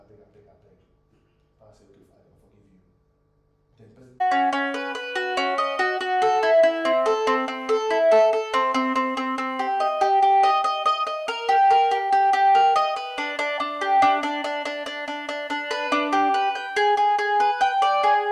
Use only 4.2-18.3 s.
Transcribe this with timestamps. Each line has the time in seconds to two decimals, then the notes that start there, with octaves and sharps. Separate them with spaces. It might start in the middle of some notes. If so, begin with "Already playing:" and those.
Already playing: F#4
4.31 C#4
4.53 C#4
4.74 B4
4.95 B4
5.16 F#4
5.37 C#4
5.58 D#5
5.79 F#4
6.01 F#4
6.22 A4
6.43 E4
6.63 E4
6.85 C4
7.06 A4
7.27 C4
7.48 C4
7.69 A4
7.90 E4
8.11 A4
8.33 A4
8.54 C4
8.74 C4
8.96 C4
9.17 C4
9.38 C4
9.59 G4
9.80 D#5
10.01 G4
10.22 G4
10.43 D#5
10.64 D#5
10.86 D#5
11.07 D#5
11.28 A#4
11.49 G4
11.70 A#4
11.91 G4
12.13 G4
12.33 G4
12.55 A#4
12.76 D#5
12.96 B4
13.18 D4
13.39 D4
13.60 D4
13.81 G4
14.02 D4
14.23 D4
14.44 D4
14.65 D4
14.86 D4
15.08 D4
15.29 D4
15.50 D4
15.71 B4
15.92 D4
16.13 G4
16.34 B4
16.55 G5
16.76 G#4
16.97 G#4
17.19 G#4
17.40 B4
17.61 G5
17.82 D5
18.03 G#4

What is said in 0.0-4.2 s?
beg, I beg, I beg. Father said, okay, fine, I'll forgive you. Then